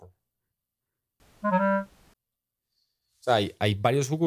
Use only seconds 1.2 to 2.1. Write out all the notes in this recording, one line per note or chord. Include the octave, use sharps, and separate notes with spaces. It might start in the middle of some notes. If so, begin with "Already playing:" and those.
G#3
F#3
G3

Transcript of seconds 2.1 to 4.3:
sea, hay, hay, varios,